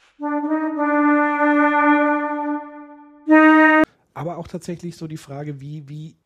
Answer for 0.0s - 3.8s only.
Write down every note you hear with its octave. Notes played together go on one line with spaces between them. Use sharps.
D4
D4
D#4
D4
D#4